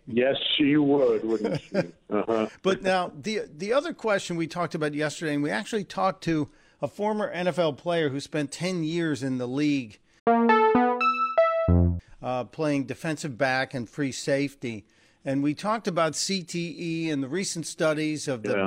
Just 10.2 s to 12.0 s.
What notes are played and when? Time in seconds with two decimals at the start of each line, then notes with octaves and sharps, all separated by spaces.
10.27 A#3
10.49 A4
10.75 B3
11.01 E6
11.38 E5
11.68 F2